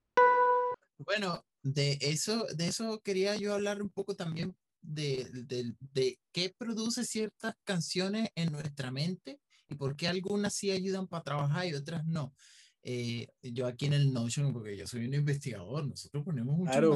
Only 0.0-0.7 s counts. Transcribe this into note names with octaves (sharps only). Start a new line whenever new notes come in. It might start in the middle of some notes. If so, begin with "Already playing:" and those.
B4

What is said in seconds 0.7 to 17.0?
Bueno, de eso, de eso quería yo hablar un poco también, de, de, de qué produce ciertas canciones en nuestra mente y por qué algunas sí ayudan para trabajar y otras no. Eh, yo aquí en el Notion, porque yo soy un investigador, nosotros ponemos mucho claro,